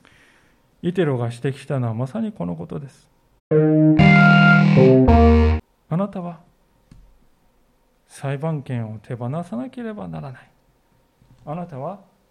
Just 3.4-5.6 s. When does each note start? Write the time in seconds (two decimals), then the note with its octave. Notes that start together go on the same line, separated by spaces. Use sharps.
3.51 D#3
3.99 D#3 G3 F5
4.77 C3
5.08 D#2 A#3